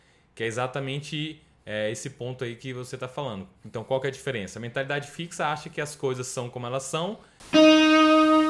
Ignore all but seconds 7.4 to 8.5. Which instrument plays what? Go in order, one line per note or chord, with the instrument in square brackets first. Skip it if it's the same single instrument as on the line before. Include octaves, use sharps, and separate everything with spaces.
[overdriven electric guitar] D#4